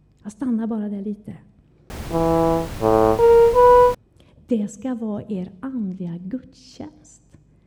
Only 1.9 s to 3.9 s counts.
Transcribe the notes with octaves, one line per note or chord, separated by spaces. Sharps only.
E3
A2
A#4
B4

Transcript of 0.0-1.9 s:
Jag stannar bara där lite.